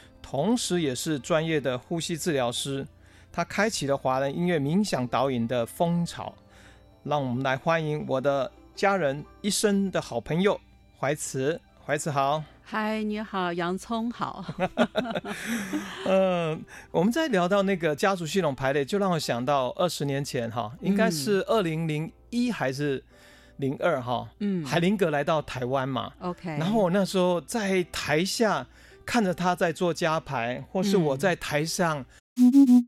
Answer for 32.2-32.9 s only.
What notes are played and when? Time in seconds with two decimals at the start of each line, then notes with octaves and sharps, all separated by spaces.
32.38 B3
32.53 C#4
32.67 B3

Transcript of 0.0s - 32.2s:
同时也是专业的呼吸治疗师。他开启了华人音乐冥想导引的风潮。让我们来欢迎我的家人，一生的好朋友怀慈。怀慈好，嗨，你好，洋葱好。嗯， 我们在聊到那个家族系统排列，就让我想到二十年前哈，应该是二零零一还是零二哈？嗯，海林格来到台湾嘛，OK。然后我那时候在台下看着他在做家排，或是我在台上